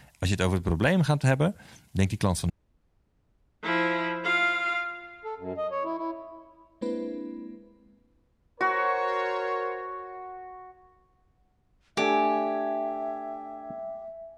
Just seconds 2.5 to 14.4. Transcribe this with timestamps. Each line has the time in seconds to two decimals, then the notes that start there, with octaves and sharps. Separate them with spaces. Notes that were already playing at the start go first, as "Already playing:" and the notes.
3.63 F3 E4
4.24 F4 F5
5.25 A4
5.37 F#2
5.57 D#5
5.71 C#5
5.84 E4
5.98 E4
6.81 G#3 A#3 C4 D4 E4 B4
8.61 F#4 A#4 C5 C#5
11.97 A3 D4 G4 A4 E5 G#5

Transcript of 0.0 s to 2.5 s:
Als je het over het probleem gaat hebben... denkt die klant van...